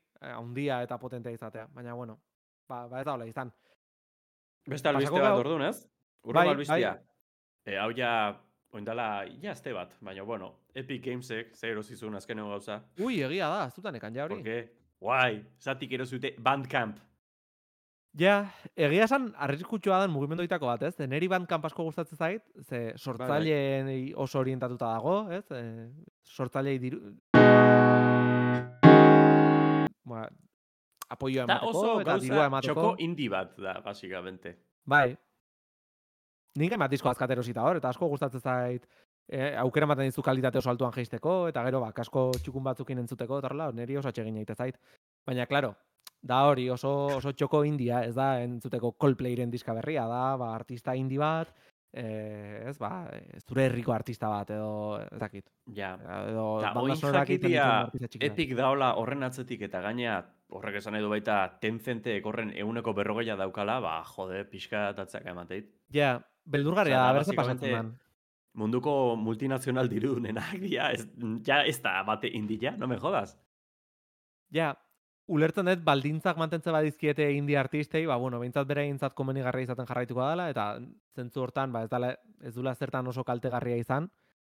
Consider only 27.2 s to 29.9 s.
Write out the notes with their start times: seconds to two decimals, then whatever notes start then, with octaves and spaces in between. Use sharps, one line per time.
27.34 B2 G#3 D#4 F#4
28.83 D#3 G#3 C#4 F#4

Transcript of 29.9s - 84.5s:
ba, apoioa emateko, oso eta dirua gauza emateko. txoko indie bat da, basikamente. Bai. Nik emat disko azkat erosita hor, eta asko gustatzen zait, e, aukera ematen dizu kalitate oso altuan jeisteko, eta gero, ba, kasko txukun batzukin entzuteko, eta horrela, niri oso atxegin egite zait. Baina, claro, da hori oso, oso txoko india, ez da entzuteko Coldplayren diska berria, da, ba, artista indie bat, e, ez, ba, e, zure herriko artista bat, edo, ez dakit, Ja. edo, Ta banda oin jakitia. Epic daola horren atzetik eta gaina horrek esan edo baita Tencentek horren euneko berrogeia daukala, ba, jode, pixka tatzak emateit. Ja, beldurgarria da, da, berze pasatzen dan. Munduko multinazional dirudunenak dira, ez, ja ez da bate indila, no me jodas. Ja, ulertzen dut baldintzak mantentze badizkiete indie artistei, ba, bueno, behintzat bere egintzat komenigarria izaten jarraituko dela, eta zentzu hortan, ba, ez, dala, ez dula zertan oso kaltegarria izan,